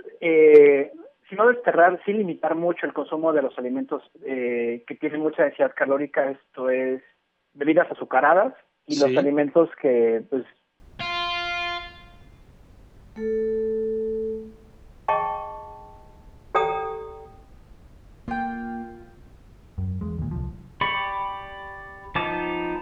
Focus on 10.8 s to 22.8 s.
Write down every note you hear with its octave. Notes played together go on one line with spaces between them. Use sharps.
F4
A3 A4
G#4 D#5 G5 A5 C#6
G4 A4 D5 G5 A#5 D#6
A#3 F4 G5
F#2
E2 G#3
D#2 A#2
C2 F3
G4 D5 B5 C#6
F3 B3 D#4 A5 D6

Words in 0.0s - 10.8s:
eh, si no desterrar, sí limitar mucho el consumo de los alimentos eh, que tienen mucha densidad calórica, esto es bebidas azucaradas y los alimentos que, pues,